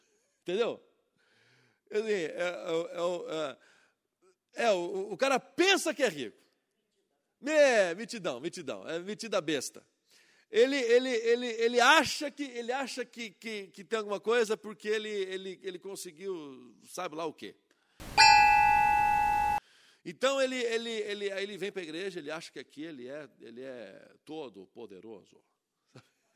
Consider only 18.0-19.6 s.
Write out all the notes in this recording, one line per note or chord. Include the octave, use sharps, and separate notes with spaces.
G#5 A5 F#6 G#6 B6 E7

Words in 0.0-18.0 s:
Entendeu? É, é, é, é o, o, cara pensa que é rico. É, mitidão, mitidão, é metida besta. Ele, ele, ele, ele acha, que, ele acha que, que, que tem alguma coisa porque ele, ele, ele conseguiu, sabe lá o quê.